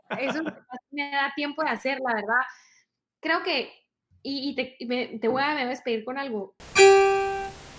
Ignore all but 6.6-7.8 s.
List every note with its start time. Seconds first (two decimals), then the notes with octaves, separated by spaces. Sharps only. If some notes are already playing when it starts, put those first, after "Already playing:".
6.76 G4 G5 G#5 D6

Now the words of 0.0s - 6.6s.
Eso me da tiempo de hacer, la verdad. Creo que y, te, voy a despedir con algo.